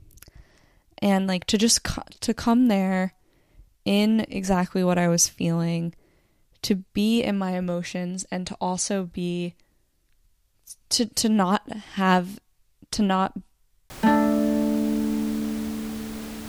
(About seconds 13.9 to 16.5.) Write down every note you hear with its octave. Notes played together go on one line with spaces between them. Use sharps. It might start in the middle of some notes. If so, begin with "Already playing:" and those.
A3 D4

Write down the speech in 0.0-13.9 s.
and like to just co- to come there in exactly what I was feeling to be in my emotions and to also be to to not have to not